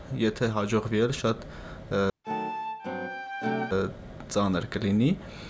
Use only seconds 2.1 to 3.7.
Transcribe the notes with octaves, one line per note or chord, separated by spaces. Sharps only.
D#3 F#3 A3 A5
G2 F#3 C4 G5
C3 F#3 A3 D4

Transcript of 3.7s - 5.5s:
ծանր կլինի